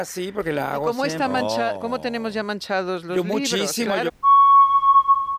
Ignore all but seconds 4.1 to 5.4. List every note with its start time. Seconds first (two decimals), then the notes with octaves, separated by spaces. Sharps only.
4.23 C#6